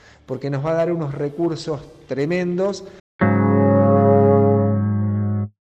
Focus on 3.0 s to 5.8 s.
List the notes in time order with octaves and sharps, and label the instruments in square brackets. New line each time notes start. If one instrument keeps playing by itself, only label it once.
[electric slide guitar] G#2 F#3 [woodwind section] C#3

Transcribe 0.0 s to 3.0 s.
porque nos va a dar unos recursos tremendos